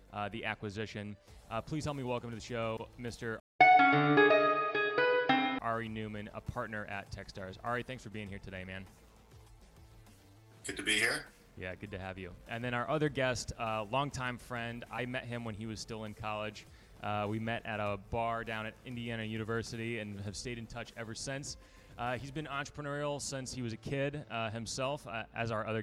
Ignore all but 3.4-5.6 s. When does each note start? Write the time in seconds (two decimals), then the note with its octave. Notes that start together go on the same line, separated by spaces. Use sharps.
3.60 F#5
3.79 C#4
3.93 D3
4.17 G#4
4.30 D#5
4.75 G#4
4.98 B4
5.29 C4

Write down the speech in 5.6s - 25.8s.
Ari Newman, a partner at Techstars. Ari, thanks for being here today, man. Good to be here. Yeah, good to have you. And then our other guest, uh, longtime friend. I met him when he was still in college. Uh, we met at a bar down at Indiana University and have stayed in touch ever since. Uh, he's been entrepreneurial since he was a kid uh, himself, uh, as our other